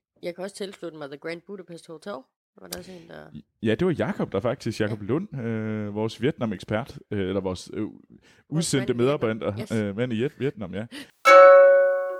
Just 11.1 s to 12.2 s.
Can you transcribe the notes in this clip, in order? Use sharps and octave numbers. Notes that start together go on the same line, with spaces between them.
F#4 C#5 E6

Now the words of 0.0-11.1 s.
Jeg kan også tilslutte mig The Grand Budapest Hotel. Var der også en, der... Ja, det var Jakob der faktisk, Jakob Lund, øh, vores Vietnam-ekspert, øh, eller vores øh, udsendte medarbejder. Yes. øh, mand i Viet- Vietnam, ja.